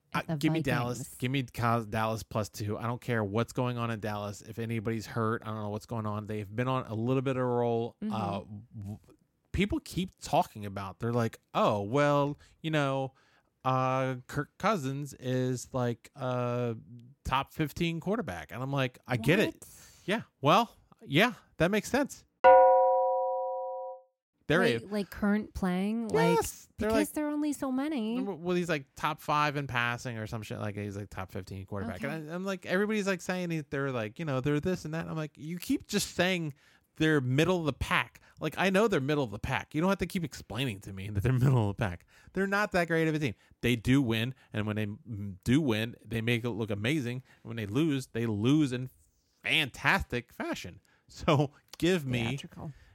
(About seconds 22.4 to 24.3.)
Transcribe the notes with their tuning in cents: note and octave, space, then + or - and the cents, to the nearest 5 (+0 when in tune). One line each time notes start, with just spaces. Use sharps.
C5 +0 F#5 +0 B5 -35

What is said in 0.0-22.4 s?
Uh, give me Dallas. Give me Dallas plus two. I don't care what's going on in Dallas. If anybody's hurt, I don't know what's going on. They've been on a little bit of a roll. Mm-hmm. Uh, w- people keep talking about. They're like, oh well, you know, uh, Kirk Cousins is like a top fifteen quarterback, and I'm like, I get it. Yeah. Well, yeah, that makes sense.